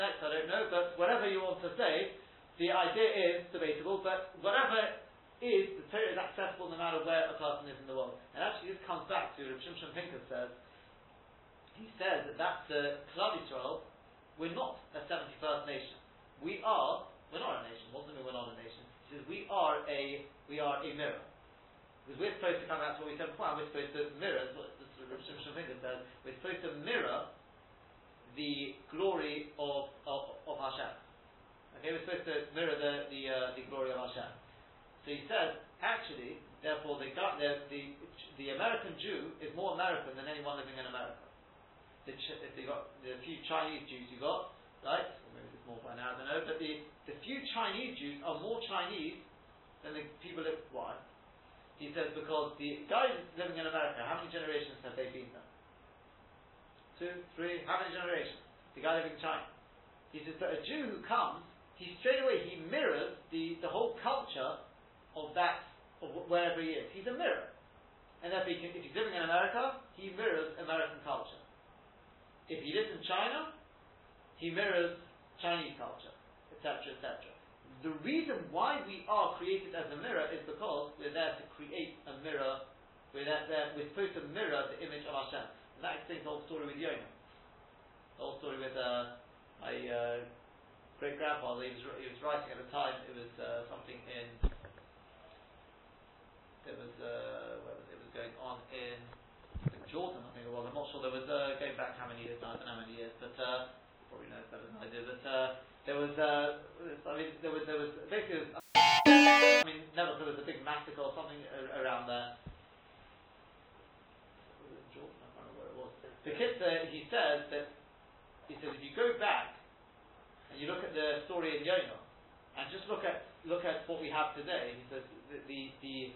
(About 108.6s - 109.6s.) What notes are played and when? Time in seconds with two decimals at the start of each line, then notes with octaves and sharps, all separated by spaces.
108.76 F5 F#5 G#5 A5 C6
109.06 B3 D4 D#4 C#5 D#5 G#5
109.26 D5 G#5
109.42 B4 C#5